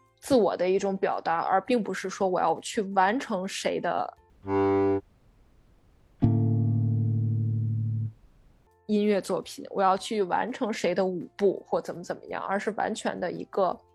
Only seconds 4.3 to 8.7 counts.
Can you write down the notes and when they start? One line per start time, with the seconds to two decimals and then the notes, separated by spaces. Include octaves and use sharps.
4.46 G2
6.22 A2 D3 A#3 C#4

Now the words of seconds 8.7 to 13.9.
音乐作品，我要去完成谁的舞步或怎么怎么样，而是完全的一个